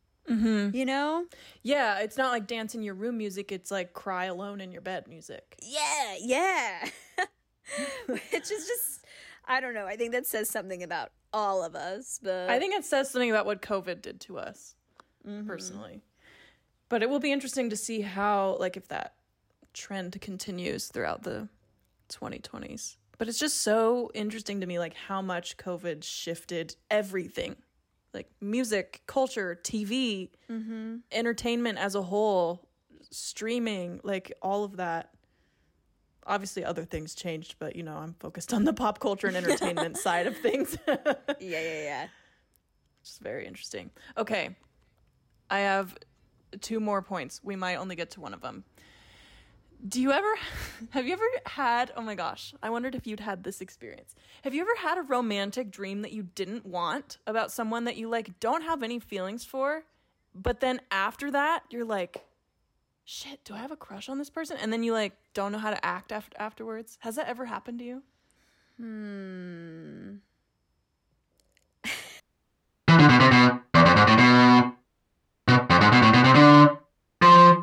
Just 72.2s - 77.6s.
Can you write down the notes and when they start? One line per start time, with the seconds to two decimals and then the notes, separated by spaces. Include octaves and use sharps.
72.88 E3
72.99 D3
73.09 B2
73.20 C3
73.32 B2
73.75 E2
73.86 F2
73.97 G#2
74.07 A2
74.19 B2
75.48 B2
75.70 F2
75.81 G#2
75.92 B2
76.02 A2
76.14 B2
76.24 C3
76.35 D3
77.22 F3